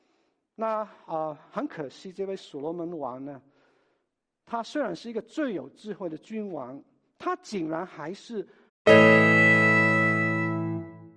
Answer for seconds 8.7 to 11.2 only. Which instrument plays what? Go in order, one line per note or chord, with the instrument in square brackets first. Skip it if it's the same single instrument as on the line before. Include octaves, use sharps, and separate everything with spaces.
[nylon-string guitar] A2 E3 A3 [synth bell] A4 C#5 [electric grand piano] D#5 [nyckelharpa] E5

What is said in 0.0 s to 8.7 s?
那啊、很可惜，这位所罗门王呢，他虽然是一个最有智慧的君王，他竟然还是